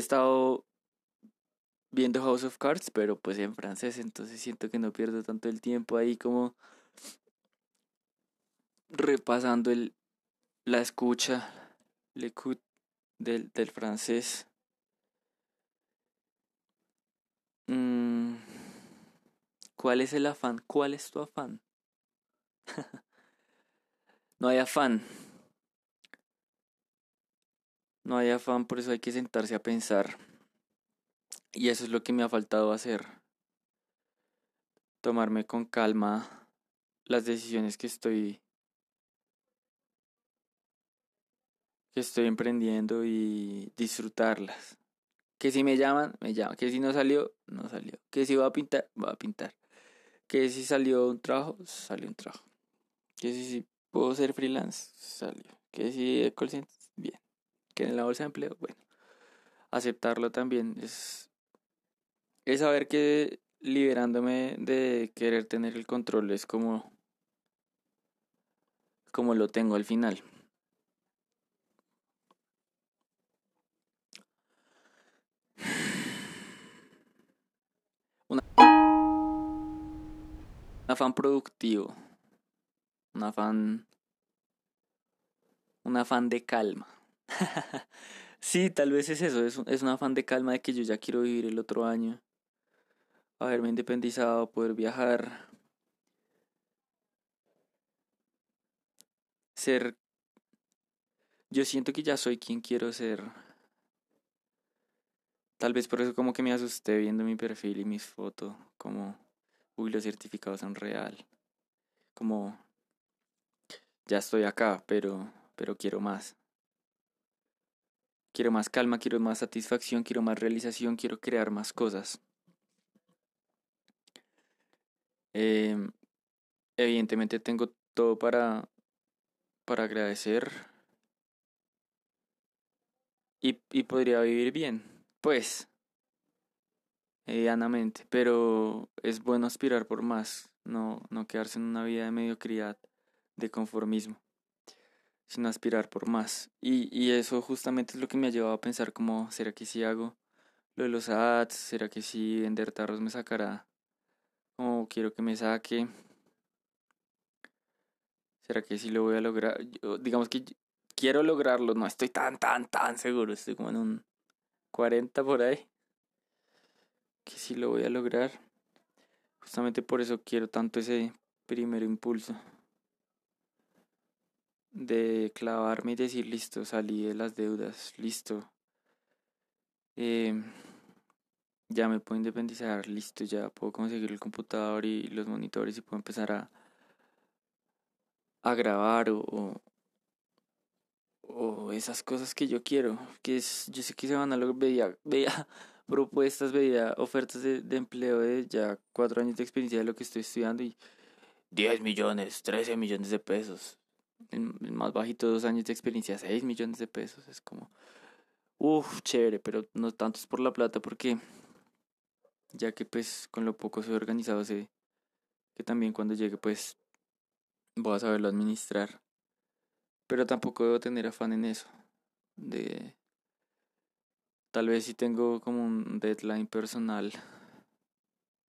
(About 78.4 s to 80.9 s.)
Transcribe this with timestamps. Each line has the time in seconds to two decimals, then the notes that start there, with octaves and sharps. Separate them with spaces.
78.58 D#4 G#5 B5